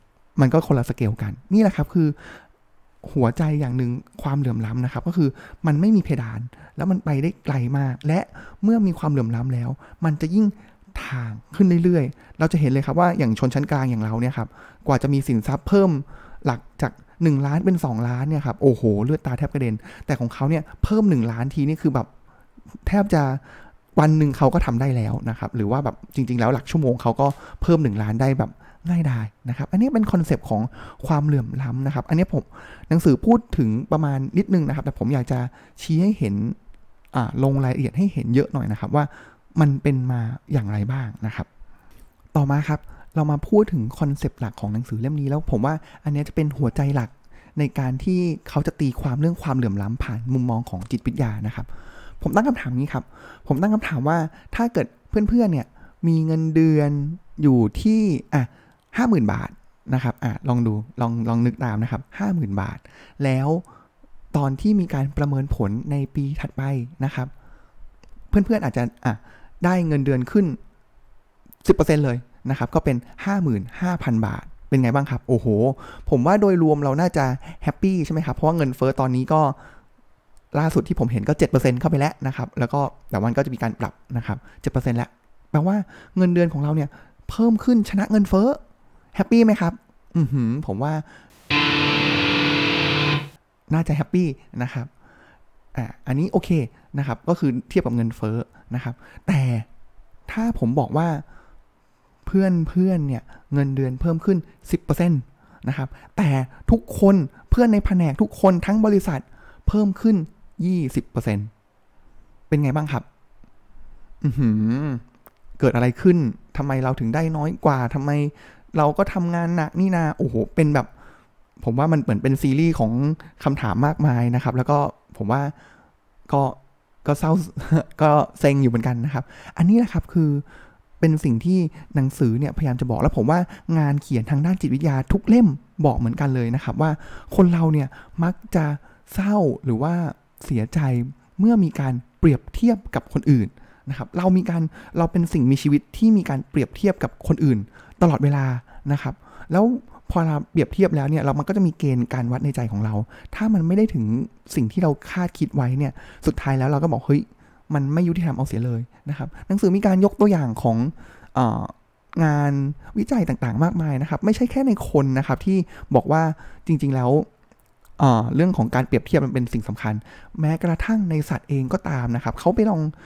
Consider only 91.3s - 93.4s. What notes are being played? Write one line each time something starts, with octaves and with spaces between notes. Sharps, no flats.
D3 E3